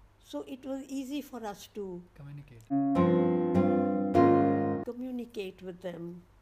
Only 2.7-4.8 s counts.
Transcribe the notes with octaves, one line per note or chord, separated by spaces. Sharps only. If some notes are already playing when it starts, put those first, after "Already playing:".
Already playing: C#3
G2 F3 C4
G2 G3 C4 F4
G#2 D#3 A#3 C#4 F4